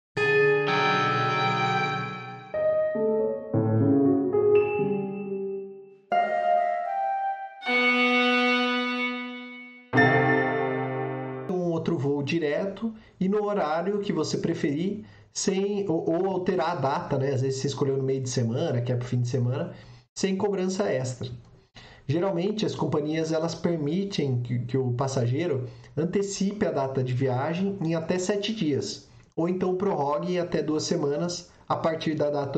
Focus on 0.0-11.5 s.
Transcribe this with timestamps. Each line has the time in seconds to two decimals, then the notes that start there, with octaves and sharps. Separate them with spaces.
0.17 D3 G#4 G#5 A6 D#7
0.68 B1 F#3 G5 E6 G#6
2.54 D#5
2.95 A3
3.19 C#5
3.54 A2
3.80 C#3
4.05 F#4
4.33 G#4
4.55 E7
4.79 G3
6.12 D#5 F5
6.58 E5
6.85 G5
7.63 B3 F#5
9.93 C3 D#3 A4 F5 A6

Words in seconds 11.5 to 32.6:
um outro voo direto e no horário que você preferir, sem ou, ou, alterar a data, né? Às vezes você escolheu no meio de semana, que é para fim de semana, sem cobrança extra. Geralmente as companhias elas permitem que, que o passageiro antecipe a data de viagem em até sete dias, ou então prorrogue até duas semanas a partir da data